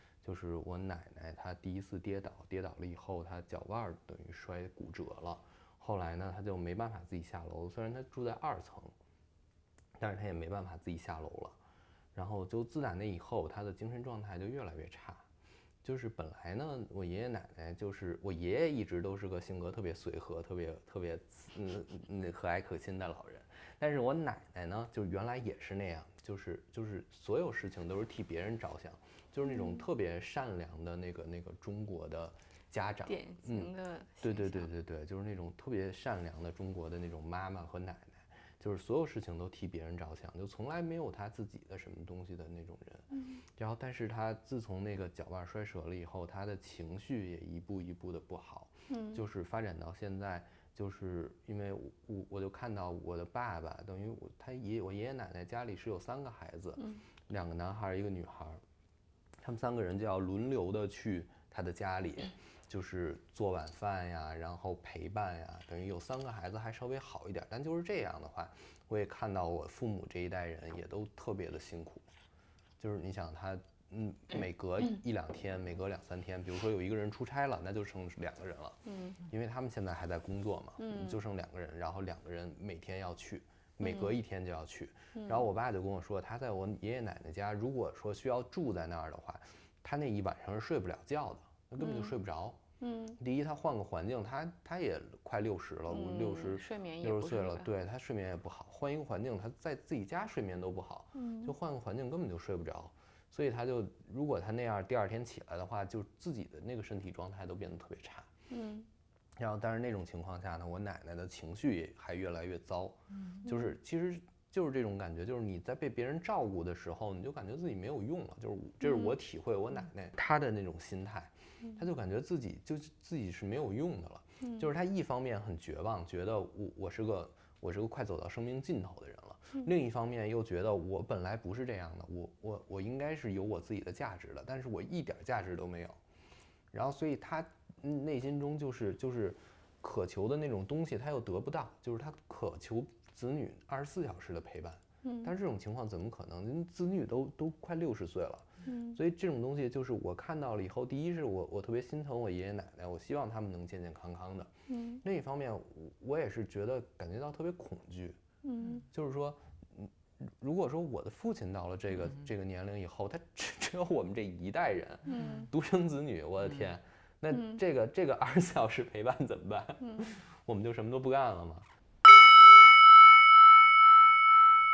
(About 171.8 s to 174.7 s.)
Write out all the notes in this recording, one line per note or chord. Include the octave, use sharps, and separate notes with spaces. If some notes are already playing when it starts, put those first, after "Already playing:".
E6 C#7